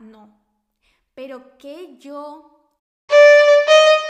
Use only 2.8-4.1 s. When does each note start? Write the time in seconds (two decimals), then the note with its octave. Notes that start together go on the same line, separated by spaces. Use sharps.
3.11 D5
3.69 D#5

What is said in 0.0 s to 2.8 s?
no. Pero que yo